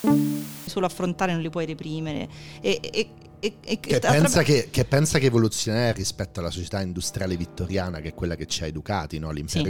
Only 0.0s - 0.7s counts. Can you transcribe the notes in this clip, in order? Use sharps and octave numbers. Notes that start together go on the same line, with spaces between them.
D3 A3 D4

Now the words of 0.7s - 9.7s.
solo affrontare, non li puoi reprimere. E, e, e, e che, pensa che, che, pensa che evoluzionare rispetto alla società industriale vittoriana, che è quella che ci ha educati, no? l'impero sì.